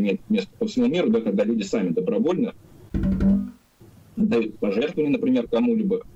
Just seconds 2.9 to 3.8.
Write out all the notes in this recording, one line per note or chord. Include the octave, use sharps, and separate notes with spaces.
E4
G3
F3
G3
B3